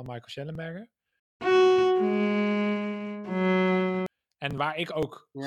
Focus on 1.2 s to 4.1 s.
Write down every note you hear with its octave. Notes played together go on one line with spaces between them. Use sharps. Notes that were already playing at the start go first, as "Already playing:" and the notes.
F#4
G#3
F#3